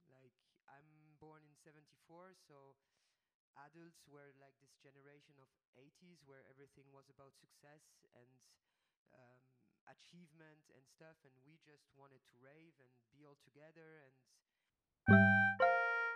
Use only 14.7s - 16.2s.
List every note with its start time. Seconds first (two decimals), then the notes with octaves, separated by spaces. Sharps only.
15.08 G#2 G3 E5 G5
15.60 A#4 C5 F5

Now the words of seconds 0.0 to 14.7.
Like I'm born in 74, so adults were like this generation of 80s where everything was about success and um, achievement and stuff, and we just wanted to rave and be all together and